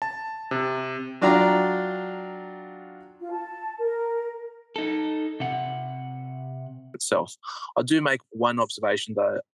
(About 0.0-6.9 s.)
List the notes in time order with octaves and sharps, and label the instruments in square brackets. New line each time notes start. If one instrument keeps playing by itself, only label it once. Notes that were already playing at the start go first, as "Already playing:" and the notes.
[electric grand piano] A5
C3
[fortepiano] F#3 D4 F4 D5 G5 A#5
[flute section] F4
A5
A#4
[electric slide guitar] D#4 A4
C3 F#5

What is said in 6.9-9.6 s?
itself. I do make one observation though.